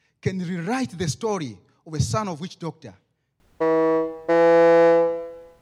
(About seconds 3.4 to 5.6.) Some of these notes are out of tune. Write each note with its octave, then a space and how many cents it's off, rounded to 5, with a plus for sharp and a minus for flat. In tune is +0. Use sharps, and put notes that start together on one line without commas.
E3 -40
E3 +30